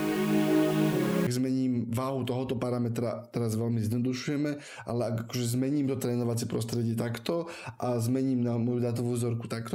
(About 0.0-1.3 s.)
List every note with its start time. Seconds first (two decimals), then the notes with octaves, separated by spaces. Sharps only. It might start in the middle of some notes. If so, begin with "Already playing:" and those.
Already playing: D#3 G#3 D#4 F#4
0.87 C#3 F3 G#3 C#4